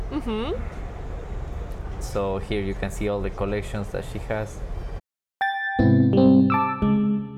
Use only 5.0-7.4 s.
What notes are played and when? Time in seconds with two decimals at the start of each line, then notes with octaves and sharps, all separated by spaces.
5.41 G5 A6
5.79 G#2 C3 B3 C4 E4
6.13 G3 C4
6.50 A5 D6 E6
6.82 C#3 G#3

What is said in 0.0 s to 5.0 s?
Mm-hmm. So here you can see all the collections that she has.